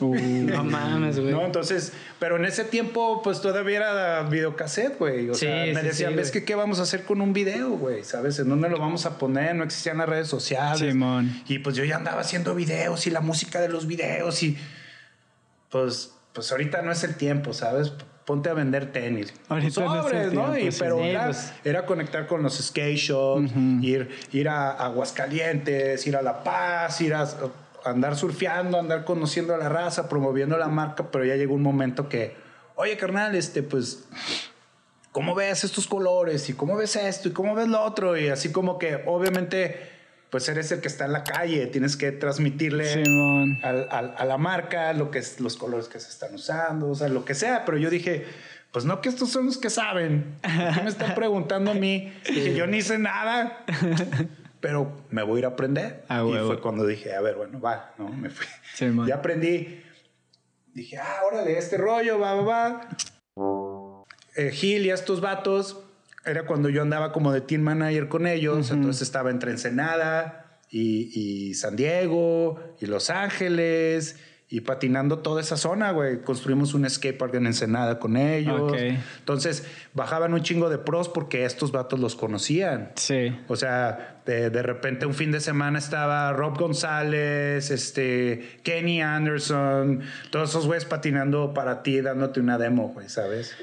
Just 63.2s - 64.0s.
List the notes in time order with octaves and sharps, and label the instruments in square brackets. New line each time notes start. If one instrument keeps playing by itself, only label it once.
[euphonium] G2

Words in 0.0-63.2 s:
Uh, No mames, güey. No, entonces, pero en ese tiempo, pues todavía era videocassette, güey. O Sí, sea, me sí, decían, sí, ¿ves que qué vamos a hacer con un video, güey? ¿Sabes? ¿En dónde lo vamos a poner? No existían las redes sociales. Simón. Y pues yo ya andaba haciendo videos y la música de los videos y pues, pues ahorita no es el tiempo, ¿sabes? Ponte a vender tenis. Ahorita no es el Sobres, ¿no? tiempo, Y- sí. pero Sí, era, pues. era conectar con los skate shops, ir, ir a Aguascalientes, ir a La Paz, ir a a andar surfeando, andar conociendo a la raza, promoviendo la marca, pero ya llegó un momento que, oye, carnal, este, pues, ¿cómo ves estos colores? ¿Y cómo ves esto? ¿Y cómo ves lo otro? Y así como que, obviamente, pues eres el que está en la calle, tienes que transmitirle al- al- a la marca lo que es los colores que se están usando, o sea, lo que sea, pero yo dije, pues no que estos son los que saben. ¿Por qué me están preguntando a mí? Dije, yo ni sé nada, pero me voy a ir a aprender. Ah, y huevo. fue cuando dije, a ver, bueno, va, ¿no? Me fui. Simón. ya aprendí. Dije, ah, órale, este rollo, va, va, va.